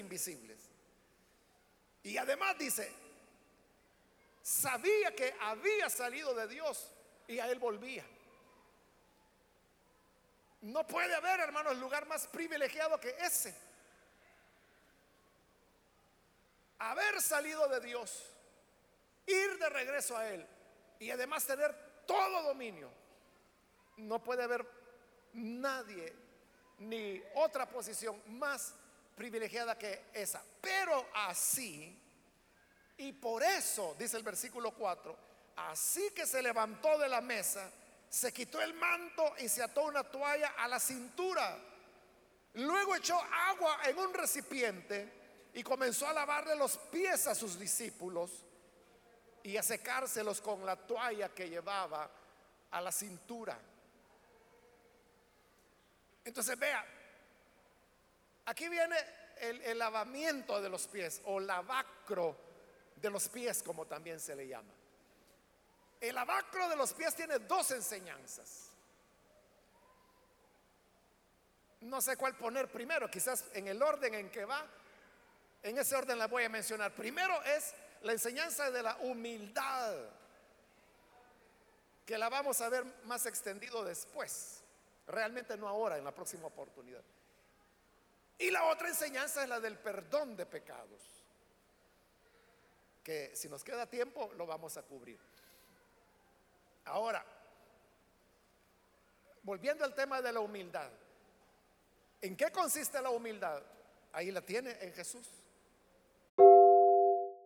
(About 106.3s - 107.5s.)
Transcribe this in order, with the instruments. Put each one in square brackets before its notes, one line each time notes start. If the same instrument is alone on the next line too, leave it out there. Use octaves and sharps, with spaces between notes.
[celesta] G4 B4 F5